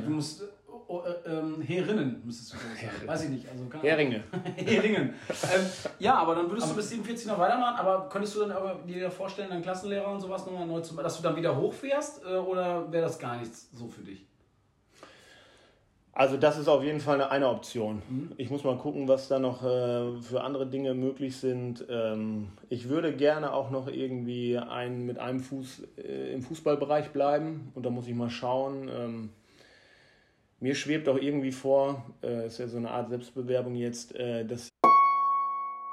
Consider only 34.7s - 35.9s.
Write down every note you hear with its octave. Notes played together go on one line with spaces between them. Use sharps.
C#6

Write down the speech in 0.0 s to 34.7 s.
Du musst oh, äh, ähm, Herinnen, müsstest du sagen. Weiß ich nicht. Also Heringe. Heringen. ähm, ja, aber dann würdest aber du bis 47 noch weitermachen, aber könntest du dann aber dir vorstellen, deinen Klassenlehrer und sowas nochmal neu zu dass du dann wieder hochfährst äh, oder wäre das gar nichts so für dich? Also das ist auf jeden Fall eine, eine Option. Mhm. Ich muss mal gucken, was da noch äh, für andere Dinge möglich sind. Ähm, ich würde gerne auch noch irgendwie ein, mit einem Fuß äh, im Fußballbereich bleiben und da muss ich mal schauen. Ähm, mir schwebt auch irgendwie vor, äh, ist ja so eine Art Selbstbewerbung jetzt, äh, dass